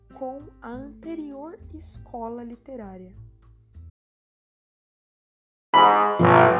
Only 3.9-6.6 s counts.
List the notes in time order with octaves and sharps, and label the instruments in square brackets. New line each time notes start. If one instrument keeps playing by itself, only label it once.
[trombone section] G#2 [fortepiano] B5
[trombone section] A1 [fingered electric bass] G2 B2 F3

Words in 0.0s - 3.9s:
com a anterior escola literária.